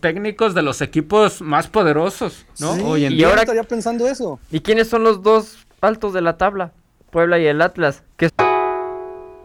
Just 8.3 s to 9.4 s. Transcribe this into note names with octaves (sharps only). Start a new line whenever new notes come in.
E4 F#4 G#4 B4